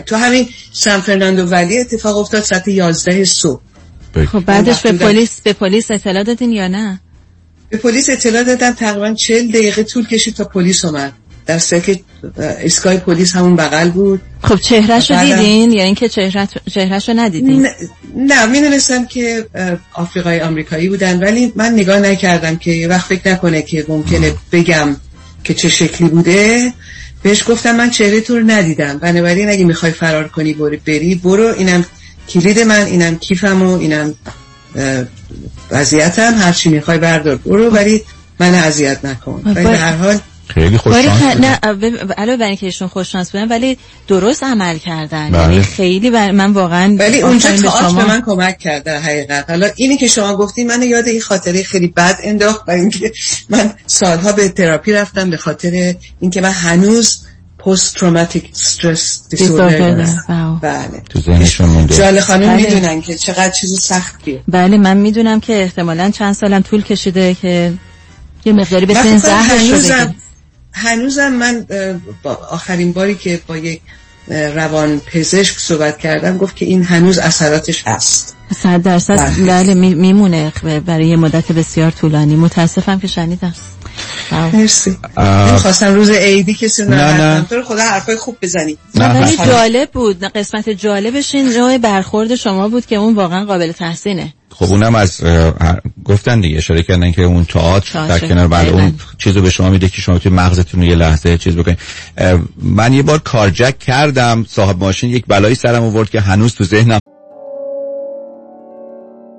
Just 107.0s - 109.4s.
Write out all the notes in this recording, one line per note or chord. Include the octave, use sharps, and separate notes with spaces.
G3 D4
D3 C#4
C4
D3 C#4
C#4
A#3 D4
E4
G3
F4
D3
F#4
D3
C#5
C5
A#3
E5
G3
E5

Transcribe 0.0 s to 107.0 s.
تو همین سان فرناندو ولی اتفاق افتاد ساعت 11 صبح. خب بعدش به پلیس به پلیس اطلاع دادین یا نه؟ به پلیس اطلاع دادم تقریبا 40 دقیقه طول کشید تا پلیس اومد. در که اسکای پلیس همون بغل بود. خب چهرهشو بعدم- دیدین؟ یا اینکه چهره چهرهشو ندیدین؟ نه, نه می‌دونستم که آفریقای آمریکایی بودن ولی من نگاه نکردم که یه وقت فکر نکنه که ممکنه بگم که چه شکلی بوده. بهش گفتم من چهره تو رو ندیدم. بنابراین اگه می‌خوای فرار کنی برو بری. برو اینم کلید من اینم کیفم و اینم وضعیتم هرچی می‌خوای بردار برو ولی من اذیت نکن ولی به هر حال خیلی خوش شانس خ- بودی. نه ب- علاوه بر اینکه ایشون خوش شانس بودن ولی درست عمل کردن بله. یعنی خیلی بر من واقعا ولی اونجا آفرین به تئاتر شما. به من کمک کرد در حقیقت حالا اینی که شما گفتی من یاد این خاطره خیلی بد انداخت و اینکه من سالها به تراپی رفتم به خاطر اینکه من هنوز پست تروماتیک استرس Disorder دیسوردر. بله. تو ذهنشون مونده. جال خانم بله. می‌دونن که چقدر چیز سختیه. بله من می‌دونم که احتمالا چند سالم طول کشیده که یه مقداری به سن زهر هنوزم شده. هنوزم من آخرین باری که با یک روان پزشک صحبت کردم گفت که این هنوز اثراتش هست صد درصد بله. بله می- میمونه برای یه مدت بسیار طولانی متاسفم که شنیدم. مرسی آه. نمی‌خواستم روز عیدی کسی نه، نه. تو خدا حرفای خوب بزنی نه، ولی نه. جالب بود قسمت جالبش این نوع برخورد شما بود که اون واقعا قابل تحسینه خب اونم از گفتن دیگه اشاره کردن که اون تئاتر در کنار بله دقیقاً. اون چیزو به شما میده که شما توی مغزتون رو یه لحظه چیز بکنید. من یه بار کارجک کردم صاحب ماشین یک بلایی سرم آورد که هنوز تو ذهنم